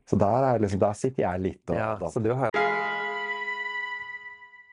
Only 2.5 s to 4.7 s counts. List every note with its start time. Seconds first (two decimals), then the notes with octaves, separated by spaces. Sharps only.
2.54 G#3 F5 B5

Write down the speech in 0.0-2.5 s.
Så der, liksom, der, sitter jeg litt og Ja, Så du har